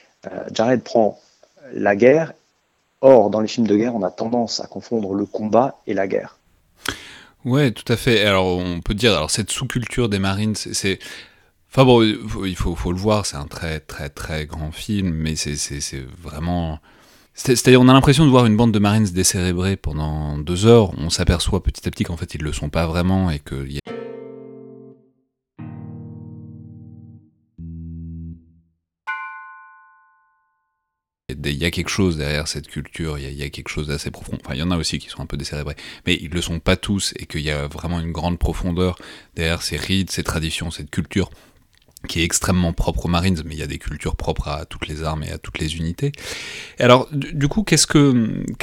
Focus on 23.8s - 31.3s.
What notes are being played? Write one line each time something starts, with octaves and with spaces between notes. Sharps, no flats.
C3 A3 A#3
G2 A#2 D#3
E2
A5 C6 F#6 C7 D7